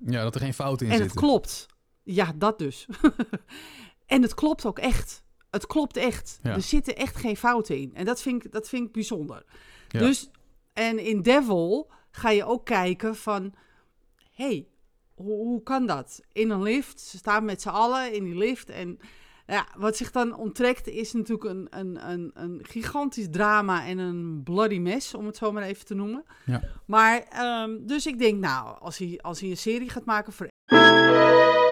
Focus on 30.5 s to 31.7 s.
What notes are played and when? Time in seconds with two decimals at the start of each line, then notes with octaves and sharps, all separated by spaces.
30.72 C3 A3 E4 G#6
31.10 B4 D#5